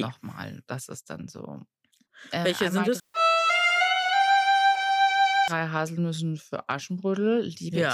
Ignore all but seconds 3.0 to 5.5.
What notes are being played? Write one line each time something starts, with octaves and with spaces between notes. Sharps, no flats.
E5
F5
F#5
G5
G5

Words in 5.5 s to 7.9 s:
drei Haselnüssen für Aschenbrödel, liebe Ja.